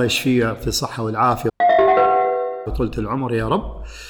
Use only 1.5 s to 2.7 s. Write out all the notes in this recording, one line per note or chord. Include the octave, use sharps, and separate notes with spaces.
F5
E5
G4
F#5
B4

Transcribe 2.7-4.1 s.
وطولة العمر يا رب